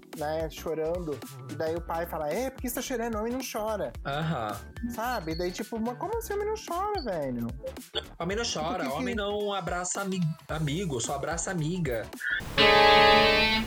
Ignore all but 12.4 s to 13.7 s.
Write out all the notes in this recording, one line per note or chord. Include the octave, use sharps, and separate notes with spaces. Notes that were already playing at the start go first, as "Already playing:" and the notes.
D3 G#3 A3 G#4 C#5